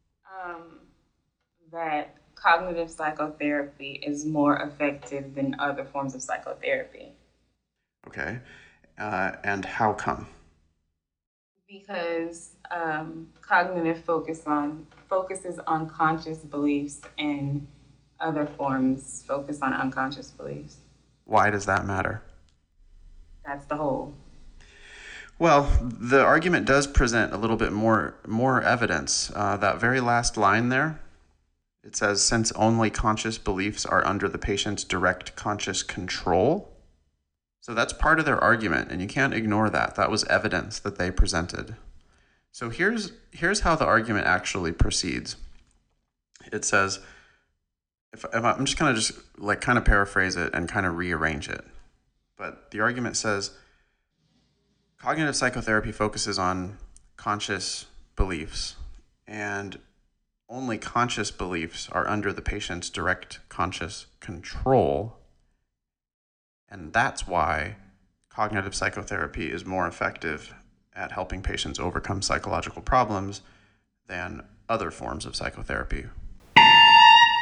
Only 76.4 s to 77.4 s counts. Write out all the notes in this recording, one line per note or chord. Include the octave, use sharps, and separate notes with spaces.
A5 A#5